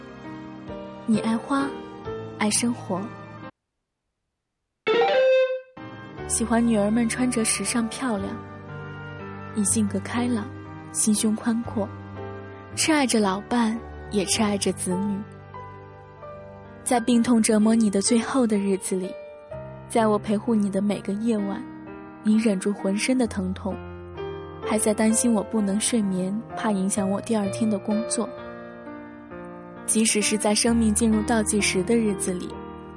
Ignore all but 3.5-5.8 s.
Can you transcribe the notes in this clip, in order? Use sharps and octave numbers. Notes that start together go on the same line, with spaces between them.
A4
A#4
G5
D5
C5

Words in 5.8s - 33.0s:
喜欢女儿们穿着时尚漂亮。你性格开朗，心胸宽阔，痴爱着老伴，也痴爱着子女。在病痛折磨你的最后的日子里。在我陪护你的每个夜晚，你忍住浑身的疼痛，还在担心我不能睡眠，怕影响我第二天的工作。即使是在生命进入倒计时的日子里，